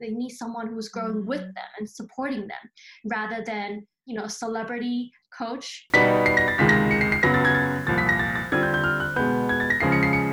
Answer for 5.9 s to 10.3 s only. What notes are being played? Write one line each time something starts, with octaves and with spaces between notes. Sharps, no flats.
B2 G3 B3 D#4 B6
C7
A#6
A6
C#2 C3 D#3 G#3 B6
A#6
C#7
C7
C7
F#2 C#3 F#3 B3 A#6
A6
G#6
A6
C2 A#2 F3 A6
B6
A#6
A6
A6
D3 G3 C4 F4 G#6
G6
G6
F6
F#6
B2 G#3 B3 G6
G#6
A6
A#6
C#3 F3 G#3 C#4 C7
C#7
C7
C#7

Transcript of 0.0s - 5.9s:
They need someone who's growing with mm. them and supporting them rather than you know, a celebrity coach.